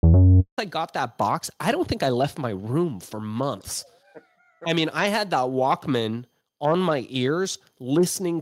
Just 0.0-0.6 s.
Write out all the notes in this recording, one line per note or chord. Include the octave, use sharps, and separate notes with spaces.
E2
F#2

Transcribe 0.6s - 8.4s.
I got that box, I don't think I left my room for months. I mean, I had that Walkman on my ears listening